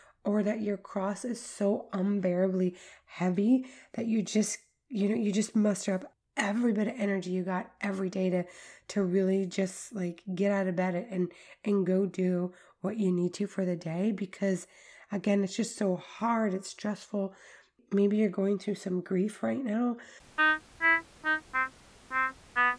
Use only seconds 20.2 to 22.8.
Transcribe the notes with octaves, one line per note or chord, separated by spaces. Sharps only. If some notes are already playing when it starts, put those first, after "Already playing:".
D#4
E4
D#4
C4
C4
B3